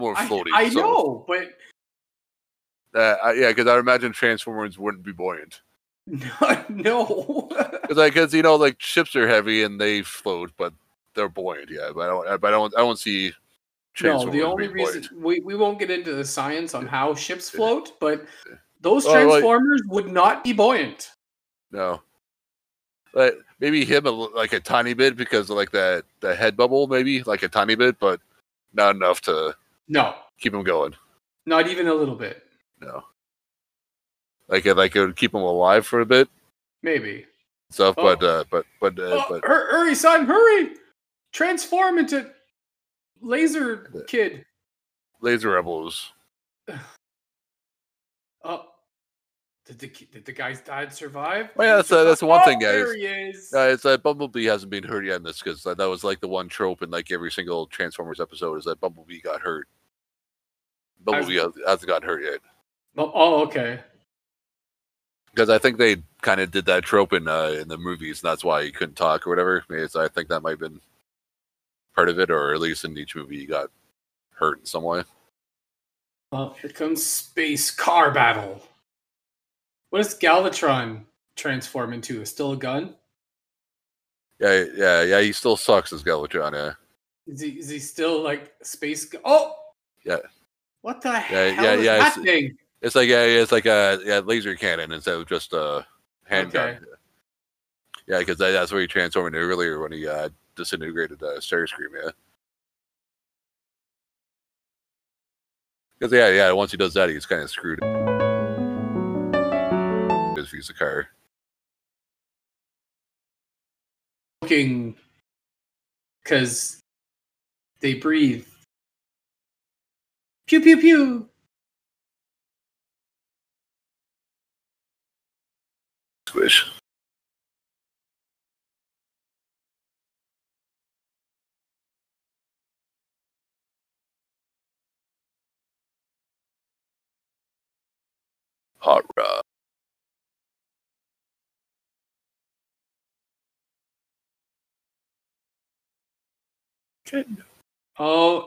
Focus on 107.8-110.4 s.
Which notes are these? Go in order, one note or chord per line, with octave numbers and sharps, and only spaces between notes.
A2 C#5
C#5
A2
B4
A2 C#5
G#3
B3
A2
F#3
D4
C#4 D5
C#4 E5
F#3
A3
E3 A5